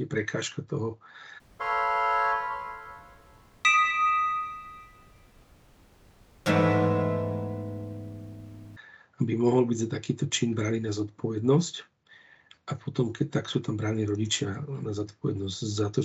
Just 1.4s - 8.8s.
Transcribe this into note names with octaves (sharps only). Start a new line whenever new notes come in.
A4 B4 C#5 F5 C6
D#6 B6 D7 E7
E2 G#2 G#3 A3 B3 E5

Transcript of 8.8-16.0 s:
aby mohol byť za takýto čin braný na zodpovednosť a potom, keď tak sú tam bráni rodičia na zodpovednosť za to,